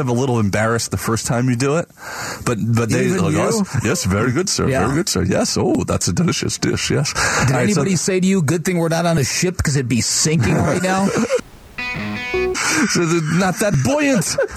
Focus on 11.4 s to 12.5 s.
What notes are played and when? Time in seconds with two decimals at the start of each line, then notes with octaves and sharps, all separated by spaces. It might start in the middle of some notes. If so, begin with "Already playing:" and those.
11.79 B3
11.96 D#2 G#2
12.16 B3
12.34 B1 F#4